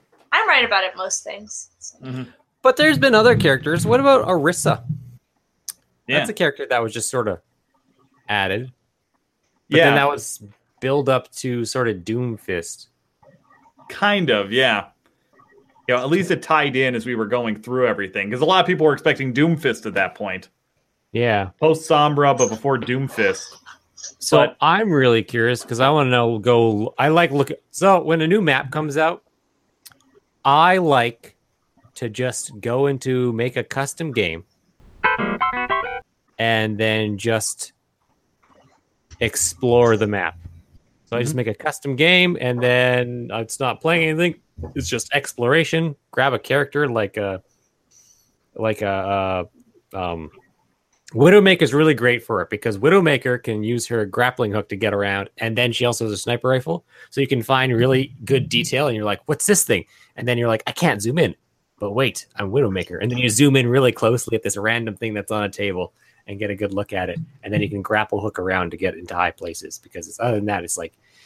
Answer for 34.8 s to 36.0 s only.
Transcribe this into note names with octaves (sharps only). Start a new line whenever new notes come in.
A4 B4 C5
F3 G3 G#3 A#3
F#5 C6 E6
B3 F#4
G4 E5 C6 C#6
A#4 B4 F#5 G5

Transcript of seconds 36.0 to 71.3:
and then just explore the map. So I just make a custom game, and then it's not playing anything. It's just exploration. Grab a character like a like a uh, um, Widowmaker is really great for it because Widowmaker can use her grappling hook to get around, and then she also has a sniper rifle, so you can find really good detail. And you're like, "What's this thing?" And then you're like, "I can't zoom in." But wait, I'm Widowmaker, and then you zoom in really closely at this random thing that's on a table and get a good look at it, and then you can grapple hook around to get into high places. Because it's, other than that, it's like